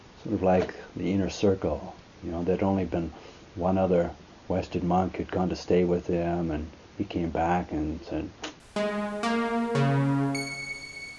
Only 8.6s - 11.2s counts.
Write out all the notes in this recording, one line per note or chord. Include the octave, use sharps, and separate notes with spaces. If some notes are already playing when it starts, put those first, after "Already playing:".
G#3
A#3
C#3
C#7